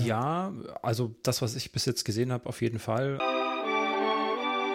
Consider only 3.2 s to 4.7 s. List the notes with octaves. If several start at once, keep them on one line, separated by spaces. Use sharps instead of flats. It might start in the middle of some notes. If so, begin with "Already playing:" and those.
Already playing: C4 E4 G4 D#6
A3 D4 G4 D6
C#6
B3 D4 G4 D6